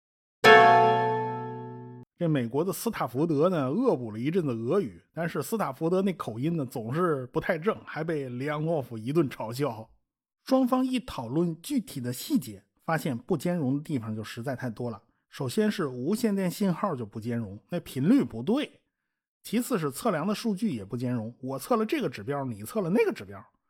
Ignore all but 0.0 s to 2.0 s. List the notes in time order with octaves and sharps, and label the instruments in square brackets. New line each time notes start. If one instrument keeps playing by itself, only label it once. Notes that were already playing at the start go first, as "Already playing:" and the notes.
[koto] B2 F#3 A3 A4 F5 G#5